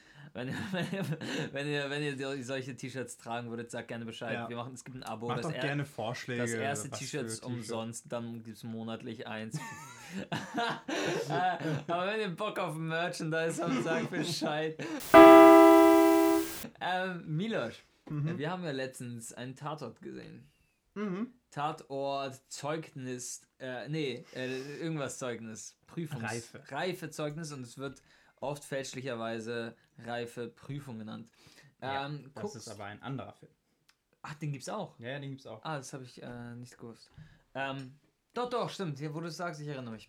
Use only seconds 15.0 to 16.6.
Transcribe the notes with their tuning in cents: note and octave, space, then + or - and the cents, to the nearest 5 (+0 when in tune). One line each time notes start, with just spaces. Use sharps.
E4 +0 G4 +30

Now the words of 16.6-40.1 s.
Ähm, Milosch, Mhm. wir haben ja letztens einen Tatort gesehen. Mhm. Tatort, Zeugnis, äh, nee, äh, irgendwas Zeugnis, Prüfungs... Reife. Reifezeugnis und es wird oft fälschlicherweise reife Prüfung genannt. Ja, Ähm, das guckst- ist aber ein anderer Film. Ach, den gibt's auch. Ja, ja, den gibt's auch. Ah, das habe ich äh, nicht gewusst. Ähm, doch, doch, stimmt. Hier, wo du es sagst, ich erinnere mich.